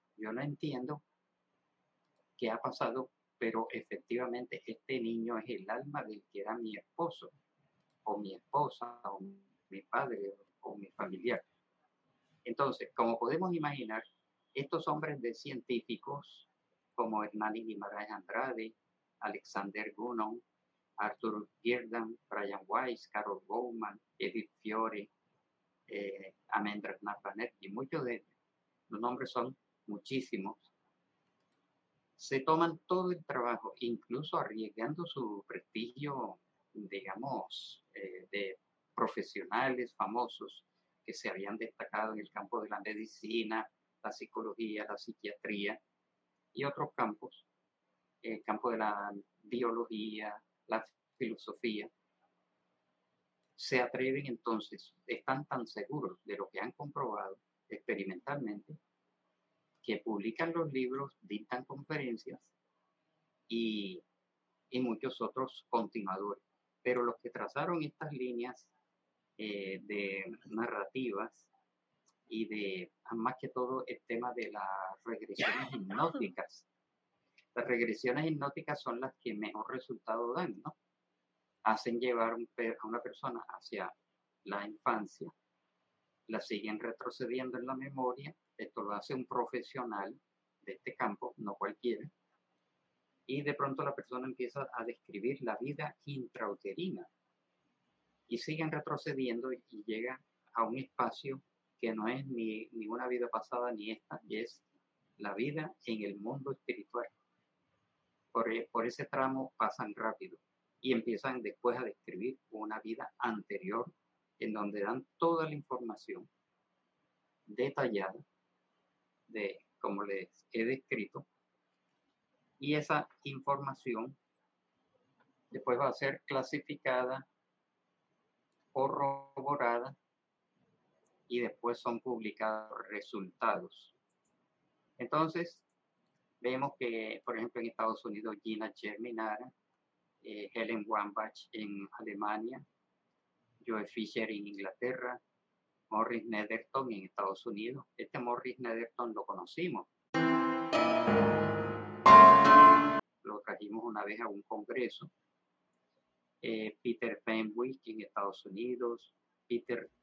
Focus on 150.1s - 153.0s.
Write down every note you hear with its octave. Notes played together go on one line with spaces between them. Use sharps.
E3 C4
A#2 E4 D5 D#5
D2 G#2 D#3
C#2 F#3 A3 A#3 C#5 E5 C6
A#2 A3 D4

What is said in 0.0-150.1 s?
yo no entiendo qué ha pasado, pero efectivamente este niño es el alma del que era mi esposo o mi esposa o mi padre o mi familiar. Entonces, como podemos imaginar, estos hombres de científicos como Hernani Guimaraes Andrade, Alexander Gunon, Arthur Girdan, Brian Weiss, Carol Bowman, Edith Fiore, eh, Amendra y muchos de ellos, los nombres son muchísimos, se toman todo el trabajo, incluso arriesgando su prestigio, digamos, eh, de profesionales famosos que se habían destacado en el campo de la medicina, la psicología, la psiquiatría y otros campos, el campo de la biología, la filosofía, se atreven entonces, están tan seguros de lo que han comprobado experimentalmente, que publican los libros, dictan conferencias y, y muchos otros continuadores. Pero los que trazaron estas líneas eh, de narrativas y de, más que todo, el tema de las regresiones hipnóticas las regresiones hipnóticas son las que mejor resultado dan, ¿no? Hacen llevar a una persona hacia la infancia, la siguen retrocediendo en la memoria Esto lo hace un profesional de este campo, no cualquiera. Y de pronto la persona empieza a describir la vida intrauterina. Y siguen retrocediendo y llega a un espacio que no es ni, ni una vida pasada ni esta, y es la vida en el mundo espiritual. Por, por ese tramo pasan rápido y empiezan después a describir una vida anterior en donde dan toda la información detallada de como les he descrito y esa información después va a ser clasificada corroborada y después son publicados resultados. Entonces, vemos que, por ejemplo, en Estados Unidos, Gina Germinara, eh, Helen Wambach en Alemania, Joe Fisher en Inglaterra, Morris Nederton en Estados Unidos. Este Morris Nederton lo conocimos,